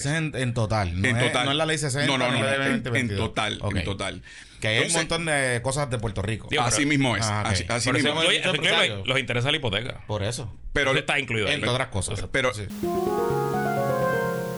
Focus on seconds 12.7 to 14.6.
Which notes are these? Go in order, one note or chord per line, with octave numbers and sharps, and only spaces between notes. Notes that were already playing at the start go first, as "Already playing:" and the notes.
Already playing: G#3
F3 F4
F#4
C4 G#4
A#4
C#3 G#4
G#3 F#5
F5
C3 C#5
C5
F3 C5
A#4
F3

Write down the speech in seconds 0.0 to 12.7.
Ese es en, en total. No en es, total. No es la ley 60. No, no, no. no, en, 2022. en total. En total. Que hay Entonces, un montón de cosas de Puerto Rico. Digo, así pero- mismo es. Ah. Así, mismo. Oye, los intereses de la hipoteca. Por eso. Pero, Eso está incluido. Entre otras cosas. pero Sí.